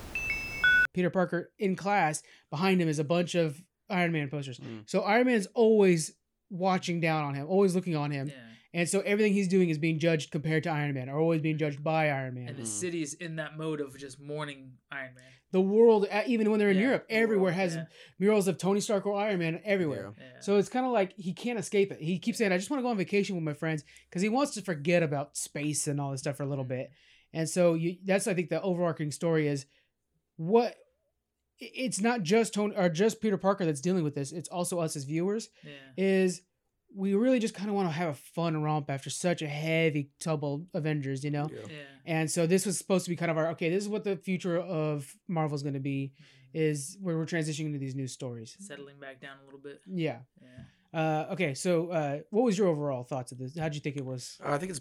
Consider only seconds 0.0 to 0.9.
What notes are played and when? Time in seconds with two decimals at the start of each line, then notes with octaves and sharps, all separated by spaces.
0.15 E7
0.30 C#7
0.64 F#6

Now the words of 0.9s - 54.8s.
Peter Parker in class, behind him is a bunch of Iron Man posters. Mm. So Iron Man's always watching down on him, always looking on him. yeah. And so everything he's doing is being judged compared to Iron Man, or always being judged by Iron Man. and the Mhm. city's in that mode of just mourning Iron Man. the world, uh, even when they're in Yeah, Europe, the everywhere world, has yeah. murals of Tony Stark or Iron Man everywhere. Yeah. Yeah. So it's kind of like he can't escape it. He keeps saying, "I just want to go on vacation with my friends," because he wants to forget about space and all this stuff for a little bit. And so you, that's I think the overarching story is what i- it's not just Tony or just Peter Parker that's dealing with this. It's also us as viewers. yeah. Is we really just kind of want to have a fun romp after such a heavy tumble Avengers, you know? Yeah. Yeah. And so this was supposed to be kind of our okay. This is what the future of Marvel's going to be. Is where we're transitioning into these new stories. Settling back down a little bit. Yeah. Yeah. Uh, okay. So, uh, what was your overall thoughts of this? How'd you think it was? I think it's.